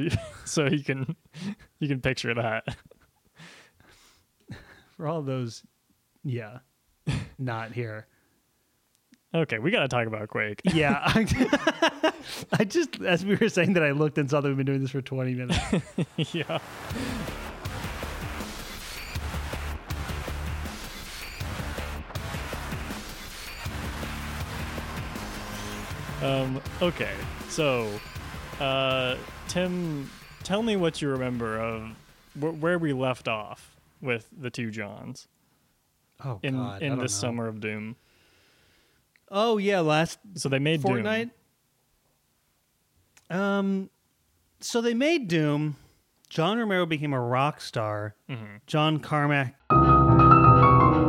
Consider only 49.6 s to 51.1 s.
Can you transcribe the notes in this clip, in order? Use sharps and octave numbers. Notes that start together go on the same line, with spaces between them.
C#2 C3 E3 D#6
D#6
C2 C3 E3
D#6
E6
E1 E2 C3 E3 D#6
C#6
E2 D#3 C6